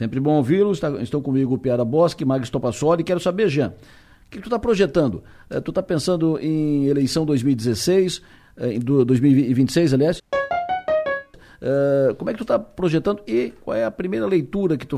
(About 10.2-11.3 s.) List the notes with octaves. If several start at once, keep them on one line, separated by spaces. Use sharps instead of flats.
C#5
F5
F#5
D#5
C#5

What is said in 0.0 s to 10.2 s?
Sempre bom ouvi-los. Estão comigo o Piara Bosque, Magis Topassoli. Quero saber, Jean, o que, tu está projetando? Uh, tu está pensando em eleição 2016? Em 2026, aliás.